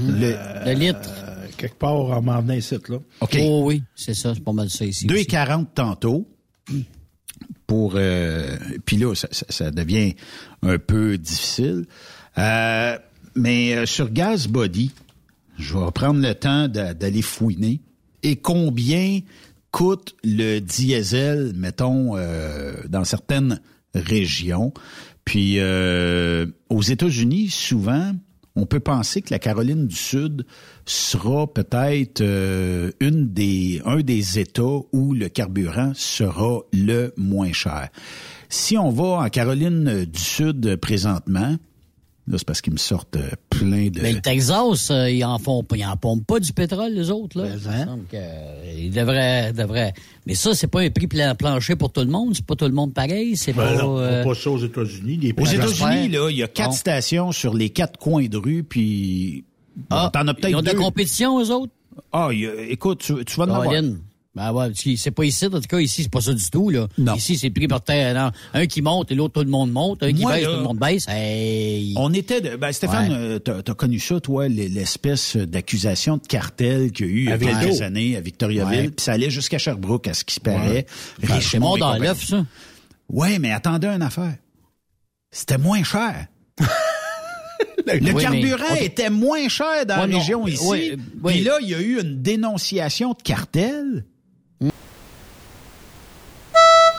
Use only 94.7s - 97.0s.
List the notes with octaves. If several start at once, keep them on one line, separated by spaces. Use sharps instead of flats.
E5